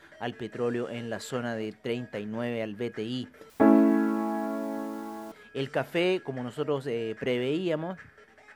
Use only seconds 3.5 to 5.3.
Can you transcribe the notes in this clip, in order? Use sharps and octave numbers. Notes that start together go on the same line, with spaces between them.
A3 C#4 E4